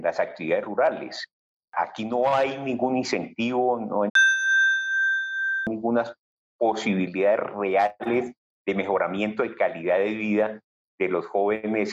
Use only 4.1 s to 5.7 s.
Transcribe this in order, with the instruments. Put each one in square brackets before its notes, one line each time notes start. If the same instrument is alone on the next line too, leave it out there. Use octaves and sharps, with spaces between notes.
[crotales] G6